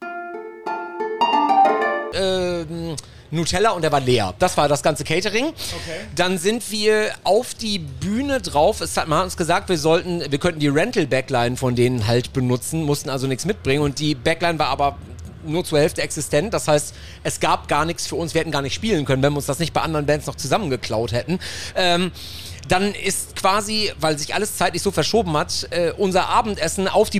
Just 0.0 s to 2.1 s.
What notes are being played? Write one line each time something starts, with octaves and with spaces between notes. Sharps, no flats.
F4
A4
F4 A5
A4
A#5
D4 A5
G5
F4 A4 D#5
D5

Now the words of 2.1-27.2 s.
ähm, Nutella und der war leer. Das war das ganze Catering. Dann sind wir auf die Bühne drauf. Es hat, man hat uns gesagt, wir sollten, wir könnten die Rental Backline von denen halt benutzen, mussten also nichts mitbringen und die Backline war aber nur zur Hälfte existent. Das heißt, es gab gar nichts für uns. Wir hätten gar nicht spielen können, wenn wir uns das nicht bei anderen Bands noch zusammengeklaut hätten. Ähm, dann ist quasi, weil sich alles zeitlich so verschoben hat, äh, unser Abendessen auf die